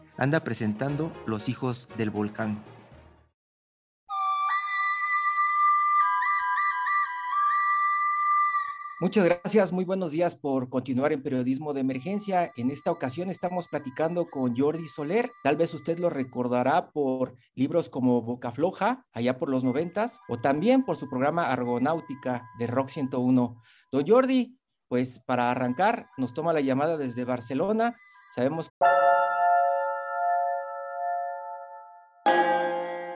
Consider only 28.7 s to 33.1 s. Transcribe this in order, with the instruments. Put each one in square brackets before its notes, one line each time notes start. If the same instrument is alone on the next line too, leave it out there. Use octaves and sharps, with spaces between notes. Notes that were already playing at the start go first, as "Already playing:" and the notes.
[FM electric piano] C#5 F5 A5 E6 F6 A6
[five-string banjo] F3 G#5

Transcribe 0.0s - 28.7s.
anda presentando Los Hijos del Volcán. Muchas gracias, muy buenos días por continuar en Periodismo de Emergencia. En esta ocasión estamos platicando con Jordi Soler. Tal vez usted lo recordará por libros como Boca Floja, allá por los noventas, o también por su programa Argonáutica de Rock 101. Don Jordi, pues para arrancar, nos toma la llamada desde Barcelona. Sabemos